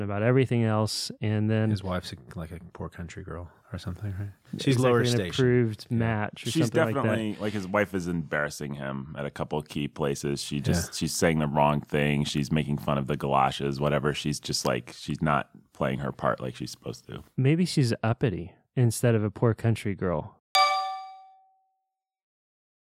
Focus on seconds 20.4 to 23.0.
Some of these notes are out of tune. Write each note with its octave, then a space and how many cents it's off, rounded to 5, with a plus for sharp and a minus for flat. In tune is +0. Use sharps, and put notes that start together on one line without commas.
D5 +0 G5 -45 D6 +0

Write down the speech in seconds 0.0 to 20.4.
and about everything else. And then His wife's a, like a poor country girl or something, right? She's it's lower like an station. approved match or She's something like that. definitely like, his wife is embarrassing him at a couple of key places. She just she's saying the wrong thing. She's making fun of the galoshes, whatever. She's just like she's not playing her part like she's supposed to. Maybe she's uppity instead of a poor country girl.